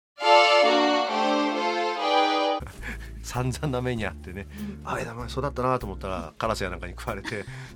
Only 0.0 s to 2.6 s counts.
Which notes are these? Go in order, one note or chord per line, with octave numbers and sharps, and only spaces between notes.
F4 A4 D5 F5
A#3 D4 F#4
A3 D4 G4 C5
F4 A4 C5
D#4 G#4 B4 D5 G5